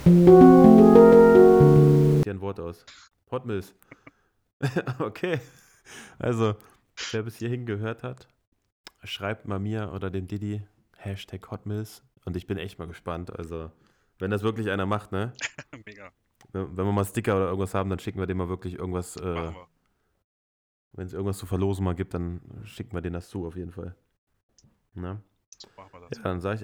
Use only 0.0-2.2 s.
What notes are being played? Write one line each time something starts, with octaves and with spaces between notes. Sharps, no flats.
F3
F#4
C4
A3
G#4
A#4
A#4
F#4
D3
D3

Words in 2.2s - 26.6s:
dir ein Wort aus. Hot Mills. okay. Also, wer bis hierhin gehört hat, schreibt mal mir oder dem Didi Hashtag Hot Mills. Und ich bin echt mal gespannt. Also, wenn das wirklich einer macht, ne? Mega. Wenn wir mal Sticker oder irgendwas haben, dann schicken wir dem mal wirklich irgendwas. Äh, wenn es irgendwas zu verlosen mal gibt, dann schicken wir denen das zu, auf jeden Fall. Na? So machen wir Ja, das. dann sage ich